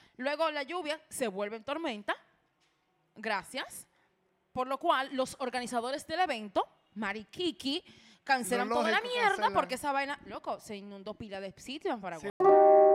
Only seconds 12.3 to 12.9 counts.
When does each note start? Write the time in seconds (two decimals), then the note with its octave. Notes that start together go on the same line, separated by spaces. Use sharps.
12.40 F#4
12.44 G4
12.49 D#4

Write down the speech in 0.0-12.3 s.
Luego la lluvia se vuelve en tormenta. Gracias. Por lo cual, los organizadores del evento, Marikiki, cancelan Lo toda la mierda cancelan. porque esa vaina, loco, se inundó pila de sitios en Paraguay.